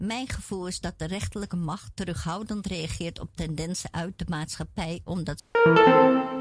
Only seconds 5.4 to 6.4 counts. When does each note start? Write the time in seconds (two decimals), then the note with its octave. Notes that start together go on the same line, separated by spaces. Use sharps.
5.55 A#4
5.66 E3
5.76 A4
5.87 C4